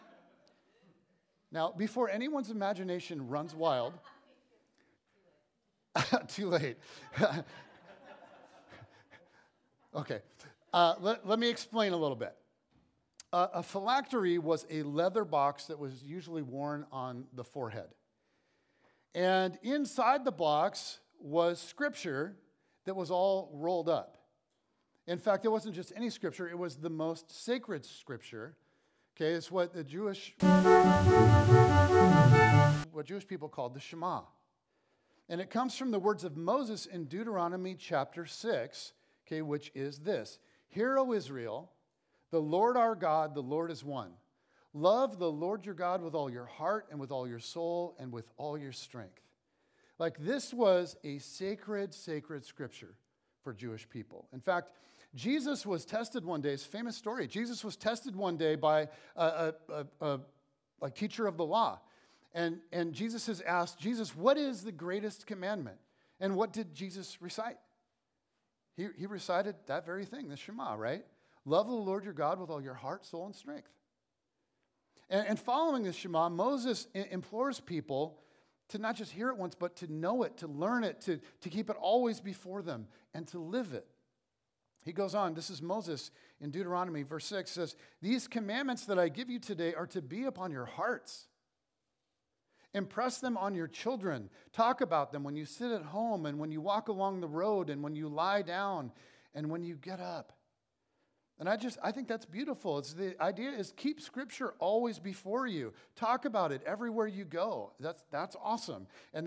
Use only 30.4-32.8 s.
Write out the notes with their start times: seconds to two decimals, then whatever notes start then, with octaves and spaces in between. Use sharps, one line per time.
30.42 F#3 D4
30.64 F#4 A4
30.84 F#3 D4
30.96 F#2
31.06 A2 F#4 A4
31.16 A2
31.27 F#2 D4
31.37 A2
31.48 B2 F#4 A4
31.68 F#2 D4
31.89 F#4 A4
32.01 F#3
32.10 E3 D4
32.15 D3
32.20 B2
32.31 A2 A4 F#5 A5
32.42 A2
32.52 D3 D4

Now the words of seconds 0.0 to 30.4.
now, before anyone's imagination runs wild, too late. okay, uh, let, let me explain a little bit. Uh, a phylactery was a leather box that was usually worn on the forehead. And inside the box was scripture that was all rolled up. In fact, it wasn't just any scripture, it was the most sacred scripture. Okay, it's what the Jewish,